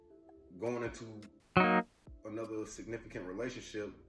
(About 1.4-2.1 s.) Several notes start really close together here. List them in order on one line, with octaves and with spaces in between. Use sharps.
F#3 D#4 A#3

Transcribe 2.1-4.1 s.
another significant relationship